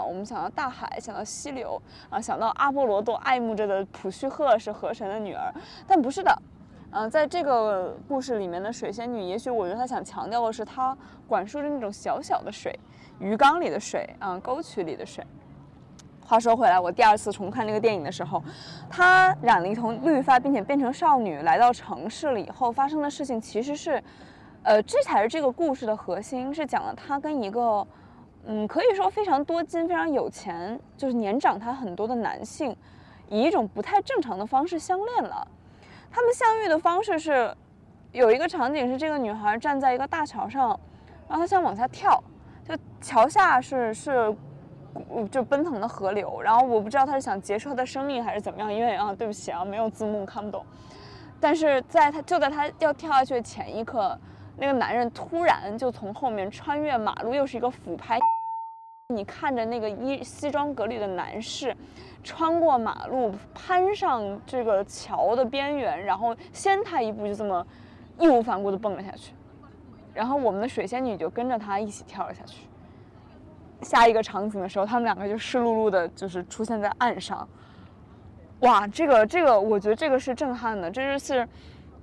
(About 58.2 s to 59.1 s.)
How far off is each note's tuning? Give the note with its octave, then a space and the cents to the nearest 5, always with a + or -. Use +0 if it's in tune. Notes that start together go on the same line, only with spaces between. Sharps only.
A5 +40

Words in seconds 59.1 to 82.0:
你看着那个衣西装革履的男士，穿过马路，攀上这个桥的边缘，然后先他一步，就这么义无反顾地蹦了下去。然后我们的水仙女就跟着他一起跳了下去。下一个场景的时候，他们两个就湿漉漉的，就是出现在岸上。哇，这个这个，我觉得这个是震撼的。这就是